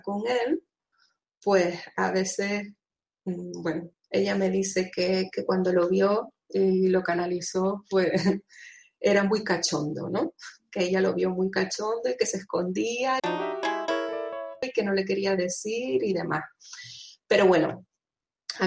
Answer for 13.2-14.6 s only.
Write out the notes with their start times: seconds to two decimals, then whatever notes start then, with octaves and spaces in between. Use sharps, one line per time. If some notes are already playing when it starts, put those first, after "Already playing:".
13.24 F3 D4 D#4 F#4
13.37 F#4 G4 E5
13.63 G#3 E4
13.88 E4 G#4 A#4 C#5
14.09 A4 A#4 D5
14.33 C#5